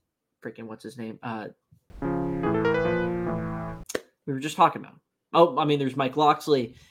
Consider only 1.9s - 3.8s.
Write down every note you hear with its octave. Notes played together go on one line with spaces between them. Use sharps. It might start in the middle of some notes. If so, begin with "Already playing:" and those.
C#3 F3
A2 E3 G#4
A4
A#4
B4
A#2 F3
A2 E3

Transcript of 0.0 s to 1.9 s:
freaking what's his name? Uh,